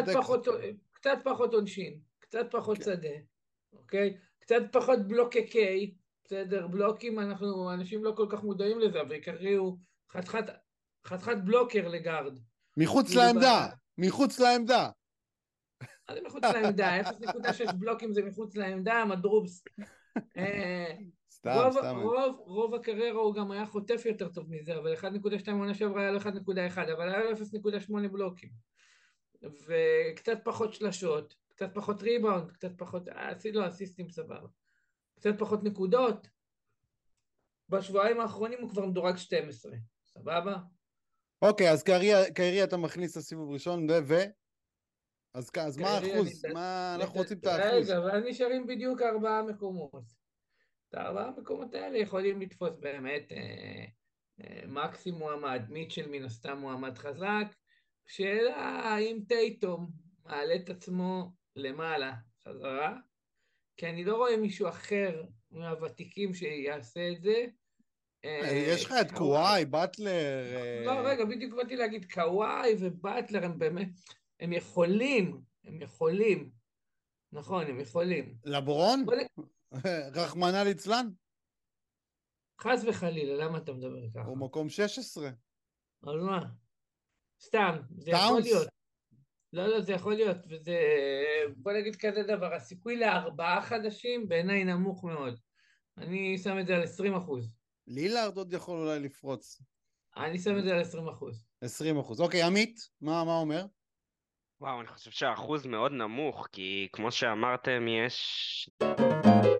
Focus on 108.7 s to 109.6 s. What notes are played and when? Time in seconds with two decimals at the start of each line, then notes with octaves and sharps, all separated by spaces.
108.80 D2 D3 F#4 C#5 D#5 E5
108.97 C#3 A#3 G4 C5
109.10 D#3
109.23 A2 G#3 D#4 C5 F5 G5
109.43 E4 G4 G#4 B4 C5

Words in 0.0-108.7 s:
צודק. פחות, קצת פחות עונשין, קצת פחות כן. שדה, אוקיי? קצת פחות בלוקי קיי, בסדר? בלוקים, אנחנו, אנשים לא כל כך מודעים לזה, אבל עיקרי הוא חתיכת, בלוקר לגארד. מחוץ כאילו, לעמדה, מחוץ לעמדה. מה זה מחוץ לעמדה? 0.6 בלוקים זה מחוץ לעמדה, מדרובס. אה, סתם, סתם. רוב, הקריירה הוא גם היה חוטף יותר טוב מזה, אבל 1.2 עונה שעברה היה לו 1.1, אבל היה לו 0.8 בלוקים. וקצת פחות שלשות, קצת פחות ריבאונד, קצת פחות, אה, עשיתי לו אסיסטים סבבה. קצת פחות נקודות. בשבועיים האחרונים הוא כבר מדורג 12, סבבה? אוקיי, אז קיירי- אתה מכניס לסיבוב ראשון, ו... ו- אז אז מה האחוז? אני- מה אנחנו רוצים את האחוז? רגע, ואז נשארים בדיוק ארבעה מקומות. את הארבעה מקומות האלה יכולים לתפוס באמת אה, אה, מקסי מועמד, מיטשל מן הסתם מועמד חזק. שאלה האם טייטום מעלה את עצמו למעלה חזרה, כי אני לא רואה מישהו אחר מהוותיקים שיעשה את זה. אה, יש לך את קוואי, באטלר... אה, לא, רגע, בדיוק באתי להגיד, קוואי ובטלר הם באמת, הם יכולים, הם יכולים. נכון, הם יכולים. לברון? רחמנא ליצלן? חס וחלילה, למה אתה מדבר ככה? הוא מקום 16. אז מה? סתם, זה יכול? להיות. לא, לא, זה יכול להיות, וזה... בוא נגיד כזה דבר, הסיכוי לארבעה חדשים בעיניי נמוך מאוד. אני שם את זה על 20 אחוז. לילארד עוד יכול אולי לפרוץ. אני שם את זה על 20 אחוז. 20 אחוז. אוקיי, עמית, מה מה אומר? וואו, אני חושב שהאחוז מאוד נמוך, כי כמו שאמרתם, יש